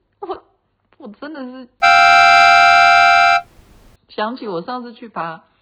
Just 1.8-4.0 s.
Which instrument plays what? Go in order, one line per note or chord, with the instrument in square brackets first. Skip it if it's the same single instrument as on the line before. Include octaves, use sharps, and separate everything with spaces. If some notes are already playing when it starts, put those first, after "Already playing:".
[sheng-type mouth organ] F5 G5 E6